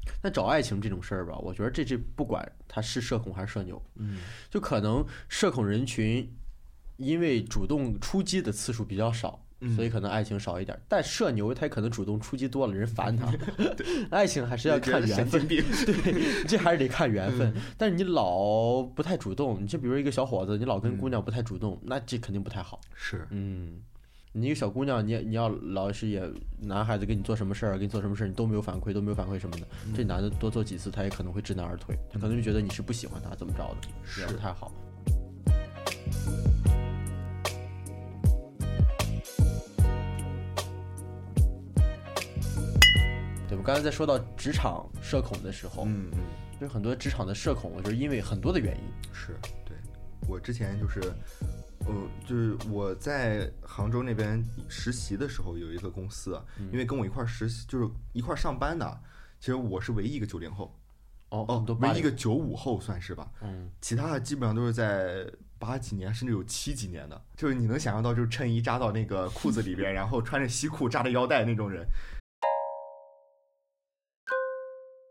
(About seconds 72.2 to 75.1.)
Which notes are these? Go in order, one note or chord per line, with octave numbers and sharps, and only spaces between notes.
C#5 D#5 F5 G#5 A#5 B5
C5 C6 F#6 G6